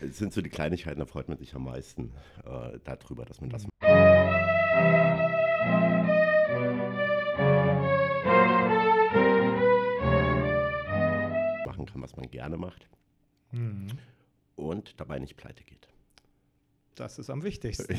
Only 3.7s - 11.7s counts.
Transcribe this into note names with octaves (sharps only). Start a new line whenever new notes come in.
F#2 C#3 E3 D#5
E5
C3 E3 G3
E5
A#2 F3 G#3 C4
D#5
B2 G3 B3 D5
D5
F2 C#3 F#3 D5
C#5
A#2 F#3 A#3 C5
A4
A#2 G3 C4 A#4
B4
D2 C3 F3 G#3 C#5
D5
G2 E3 G#3 B3 D#5
E5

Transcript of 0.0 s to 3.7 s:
sind so die Kleinigkeiten, da freut man sich am meisten äh, darüber, dass man das mhm.